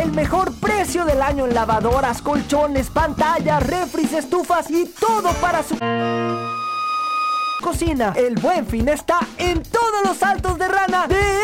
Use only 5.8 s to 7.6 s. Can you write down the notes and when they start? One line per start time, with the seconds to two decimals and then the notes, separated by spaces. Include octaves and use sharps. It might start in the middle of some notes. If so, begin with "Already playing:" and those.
Already playing: A#2 A#3 F4
6.01 D#5
6.29 D#6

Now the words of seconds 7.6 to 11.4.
cocina. El buen fin está en todos los altos de rana de